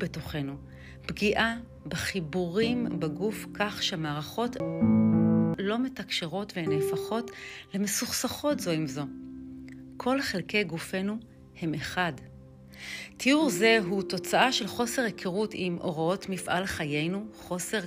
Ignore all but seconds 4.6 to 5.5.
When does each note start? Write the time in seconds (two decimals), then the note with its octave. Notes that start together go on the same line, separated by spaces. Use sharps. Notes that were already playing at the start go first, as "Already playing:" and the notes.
Already playing: E3 C#5
4.81 A2
5.12 E3